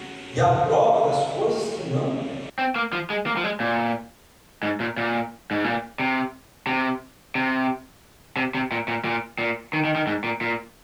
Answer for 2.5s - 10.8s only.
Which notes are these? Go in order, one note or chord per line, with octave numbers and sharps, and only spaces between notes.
C4
A#3
F3
G#3
A#3
F3
G#3
A#2
G#2
A#2
A#2
G#2
A#2
C3
C3
C3
C3
C3
A#2
A#2
A#2
A#2
D#3
D#3
D#3
G#2
A#2
A#2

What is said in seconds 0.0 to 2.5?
e a prova das coisas que não